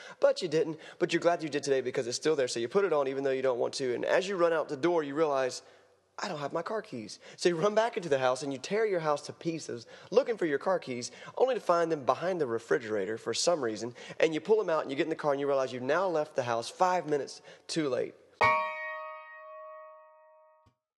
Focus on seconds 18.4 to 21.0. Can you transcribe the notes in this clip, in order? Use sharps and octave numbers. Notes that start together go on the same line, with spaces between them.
D#5 A#5 C#6 C#7 D7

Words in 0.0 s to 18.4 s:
but you didn't. But you're glad you did today because it's still there. So you put it on even though you don't want to. And as you run out the door, you realize, I don't have my car keys. So you run back into the house and you tear your house to pieces looking for your car keys, only to find them behind the refrigerator for some reason. And you pull them out and you get in the car and you realize you've now left the house five minutes too late.